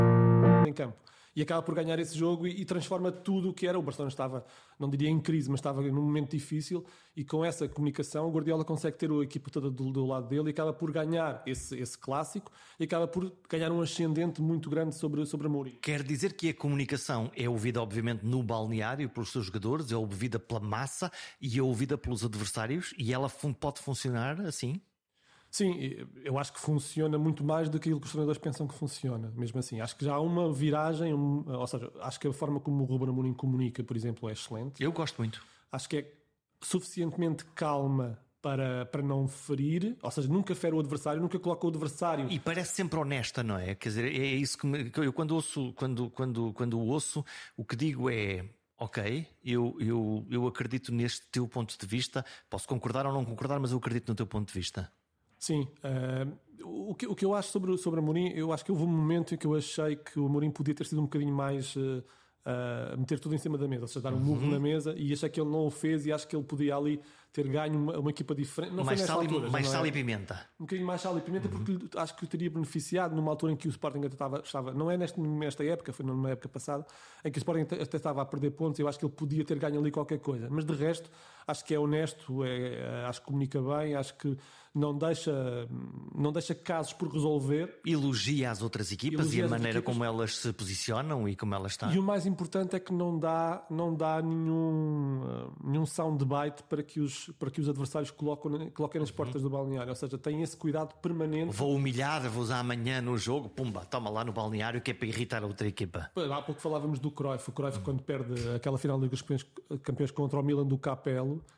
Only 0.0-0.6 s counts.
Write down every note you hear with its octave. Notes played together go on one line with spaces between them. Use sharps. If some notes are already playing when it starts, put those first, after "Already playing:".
Already playing: A#2 F3
A#2 F3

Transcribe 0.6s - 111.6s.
em campo. E acaba por ganhar esse jogo e, e, transforma tudo o que era. O Barcelona estava, não diria em crise, mas estava num momento difícil e com essa comunicação o Guardiola consegue ter a equipa toda do, do lado dele e acaba por ganhar esse, esse clássico e acaba por ganhar um ascendente muito grande sobre, sobre Mourinho. Quer dizer que a comunicação é ouvida, obviamente, no balneário pelos seus jogadores, é ouvida pela massa e é ouvida pelos adversários e ela pode funcionar assim? Sim, eu acho que funciona muito mais do que aquilo que os treinadores pensam que funciona, mesmo assim. Acho que já há uma viragem, um, ou seja, acho que a forma como o Ruben Amorim comunica, por exemplo, é excelente. Eu gosto muito. Acho que é suficientemente calma para, para não ferir, ou seja, nunca fere o adversário, nunca coloca o adversário. E parece sempre honesta, não é? Quer dizer, é isso que, me, que eu quando ouço, quando, quando, quando ouço, o que digo é ok, eu, eu, eu acredito neste teu ponto de vista, posso concordar ou não concordar, mas eu acredito no teu ponto de vista. Sim. Uh, o, que, o que eu acho sobre, sobre a Mourinho, eu acho que houve um momento em que eu achei que o Mourinho podia ter sido um bocadinho mais. Uh, uh, meter tudo em cima da mesa, ou seja, dar um murro uhum. na mesa e achei que ele não o fez e acho que ele podia ali ter ganho uma, uma equipa diferente. Não mais sal, altura, mais sal é? e pimenta. Um bocadinho mais sal e pimenta, uhum. porque acho que teria beneficiado numa altura em que o Sporting até estava, estava não é nesta, nesta época, foi numa época passada, em que o Sporting até estava a perder pontos eu acho que ele podia ter ganho ali qualquer coisa. Mas de resto, acho que é honesto, é, é acho que comunica bem, acho que não deixa, não deixa casos por resolver. Elogia as outras equipas Elogia e a maneira equipas. como elas se posicionam e como elas estão. E o mais importante é que não dá, não dá nenhum, nenhum soundbite para que os, para que os adversários colocam, coloquem nas portas uhum. do balneário. Ou seja, tem esse cuidado permanente. Vou humilhar, vou usar amanhã no jogo, pumba, toma lá no balneário que é para irritar a outra equipa. Há pouco falávamos do Cruyff. O Cruyff, uhum. quando perde aquela final da Liga dos Campeões, Campeões contra o Milan do Capello,